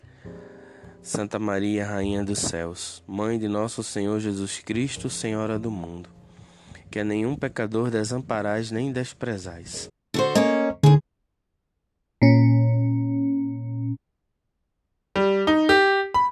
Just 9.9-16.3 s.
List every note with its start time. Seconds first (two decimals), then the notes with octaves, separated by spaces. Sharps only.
10.14 D3 F#4 C5
10.35 A#3 C#4 C#5 D#5
10.83 D#2 D3 G#4
12.22 A#2 C#4
15.16 G3
15.47 D#4
15.69 G4
16.14 B5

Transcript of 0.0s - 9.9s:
Santa Maria, Rainha dos Céus, Mãe de nosso Senhor Jesus Cristo, Senhora do mundo, que a nenhum pecador desamparais nem desprezais.